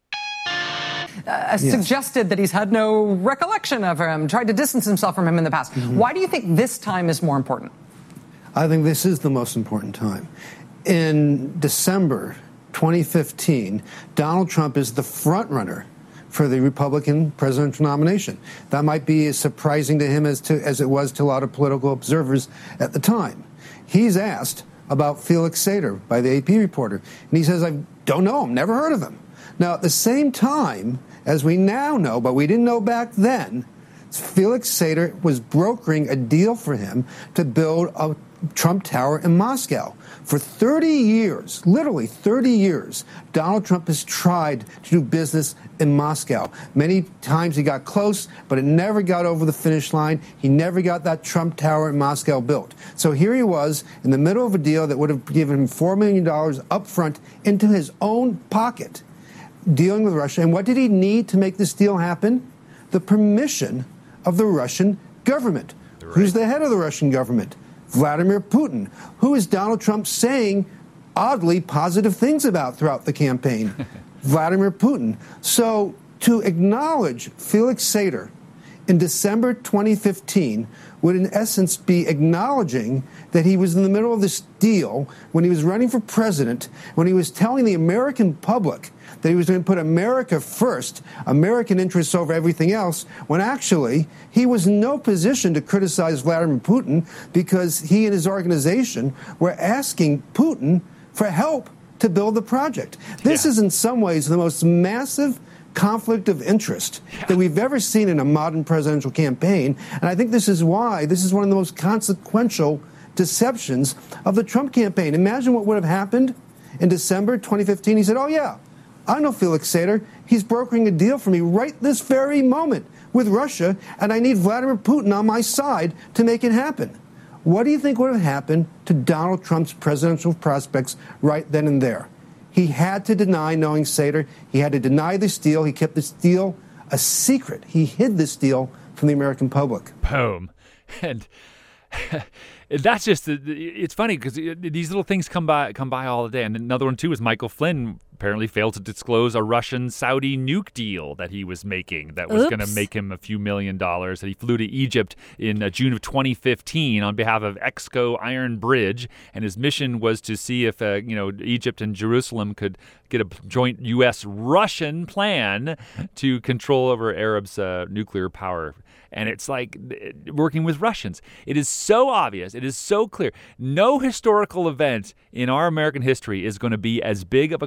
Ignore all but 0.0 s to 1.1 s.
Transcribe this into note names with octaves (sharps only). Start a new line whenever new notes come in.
G#5
D3 F4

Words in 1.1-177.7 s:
uh, suggested that he's had no recollection of him, tried to distance himself from him in the past. Why do you think this time is more important? I think this is the most important time. In December 2015, Donald Trump is the frontrunner for the Republican presidential nomination. That might be as surprising to him as, to, as it was to a lot of political observers at the time. He's asked about Felix Sater by the AP reporter, and he says, I don't know him, never heard of him. Now, at the same time, as we now know, but we didn't know back then, Felix Sater was brokering a deal for him to build a Trump Tower in Moscow. For 30 years, literally 30 years, Donald Trump has tried to do business in Moscow. Many times he got close, but it never got over the finish line. He never got that Trump Tower in Moscow built. So here he was in the middle of a deal that would have given him $4 million up front into his own pocket, dealing with Russia. And what did he need to make this deal happen? The permission of the Russian government. Who's the head of the Russian government? Vladimir Putin, who is Donald Trump saying oddly positive things about throughout the campaign. Vladimir Putin. So to acknowledge Felix Sater in December 2015 would, in essence, be acknowledging that he was in the middle of this deal when he was running for president, when he was telling the American public that he was going to put America first, American interests over everything else, when actually he was in no position to criticize Vladimir Putin because he and his organization were asking Putin for help to build the project. This yeah. is, in some ways, the most massive conflict of interest that we've ever seen in a modern presidential campaign. And I think this is why this is one of the most consequential deceptions of the Trump campaign. Imagine what would have happened in December 2015. He said, Oh, yeah, I know Felix Sater. He's brokering a deal for me right this very moment with Russia, and I need Vladimir Putin on my side to make it happen. What do you think would have happened to Donald Trump's presidential prospects right then and there? He had to deny knowing Sater. He had to deny this deal. He kept this deal a secret. He hid this deal from the American public. Boom. And that's just it's funny because these little things come by come by all the day. And another one too is michael flynn apparently failed to disclose a russian saudi nuke deal that he was making that was going to make him a few million dollars that he flew to egypt in uh, june of 2015 on behalf of exco iron bridge. And his mission was to see if uh, you know egypt and jerusalem could get a joint us russian plan to control over arabs uh, nuclear power and it's like working with Russians. It is so obvious, it is so clear. No historical event in our American history is going to be as big of a